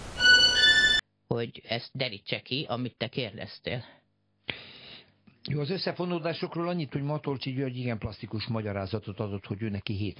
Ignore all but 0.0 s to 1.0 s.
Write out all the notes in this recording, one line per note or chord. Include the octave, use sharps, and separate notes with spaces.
F#6
A6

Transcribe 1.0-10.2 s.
hogy ezt derítse ki, amit te kérdeztél. Jó, az összefonódásokról annyit, hogy Matolcsi György igen plastikus magyarázatot adott, hogy ő neki 7